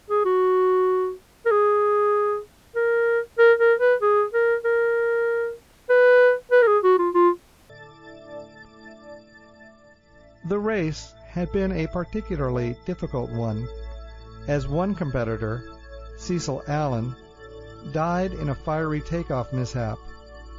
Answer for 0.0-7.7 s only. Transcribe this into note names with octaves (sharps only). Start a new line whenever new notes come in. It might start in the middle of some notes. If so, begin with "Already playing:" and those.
G#4
F#4
A#4
G#4
A#4
A#4
A#4
B4
G#4
A#4
A#4
B4
B4
A#4
G#4
F#4
F4
F4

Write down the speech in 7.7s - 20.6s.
The race had been a particularly difficult one, as one competitor, Cecil Allen, died in a fiery takeoff mishap,